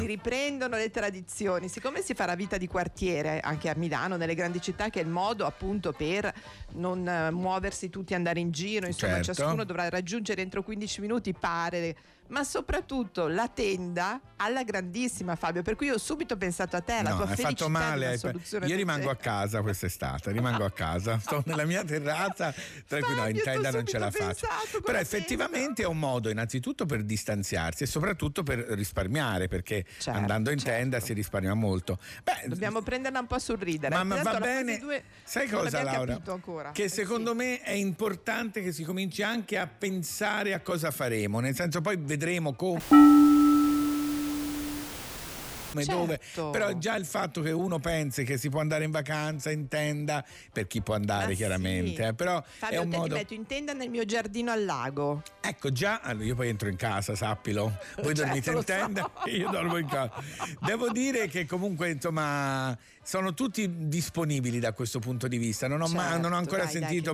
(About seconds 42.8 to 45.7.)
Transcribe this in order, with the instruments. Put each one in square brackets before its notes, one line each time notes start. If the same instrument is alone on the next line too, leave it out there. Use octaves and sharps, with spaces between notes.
[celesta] D4 E6